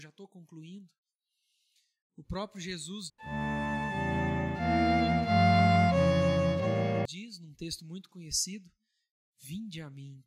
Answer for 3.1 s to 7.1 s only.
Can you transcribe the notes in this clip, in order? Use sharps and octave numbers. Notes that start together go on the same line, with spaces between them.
D2 D3 A3 A5
E2 C#3 G3
E2 E3 A#3 F5
G2 F3 A3 F5
F2 C#3 E3 C#5
A2 E3 G3 A#3 C#5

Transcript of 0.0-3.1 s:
já estou concluindo, o próprio Jesus